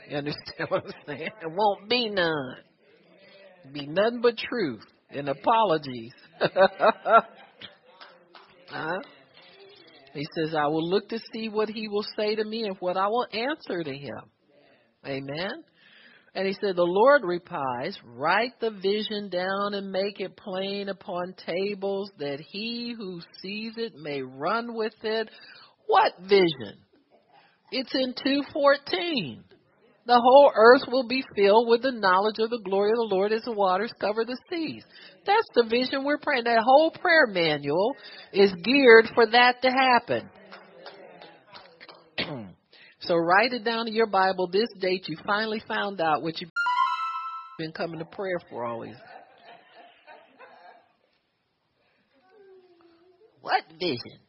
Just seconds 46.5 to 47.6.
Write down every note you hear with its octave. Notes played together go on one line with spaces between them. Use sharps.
F6
B5
C6
E6